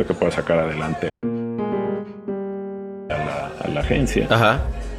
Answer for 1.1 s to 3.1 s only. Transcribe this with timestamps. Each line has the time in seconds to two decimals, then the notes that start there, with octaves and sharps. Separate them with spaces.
1.23 A#2 A#3
1.58 G#3
1.72 G3
1.85 G#3
2.28 G3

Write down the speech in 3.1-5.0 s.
a la, a la agencia. Ajá.